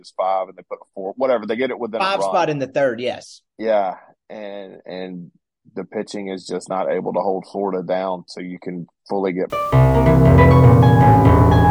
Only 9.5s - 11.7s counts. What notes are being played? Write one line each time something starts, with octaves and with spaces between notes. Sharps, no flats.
D5
C2
A#3
E3
F1
B4
C#6
A#2
G#5
A1
E1
G#5